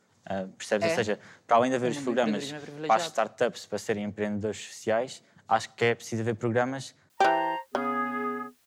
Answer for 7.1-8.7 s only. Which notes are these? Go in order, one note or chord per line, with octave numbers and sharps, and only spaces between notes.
E3 G4 C5 A5 A#5
C#3 B3 G#4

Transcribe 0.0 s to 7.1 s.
Uh, percebes? É. Ou seja, para além de haver os programas é para as startups para serem empreendedores sociais, acho que é preciso haver programas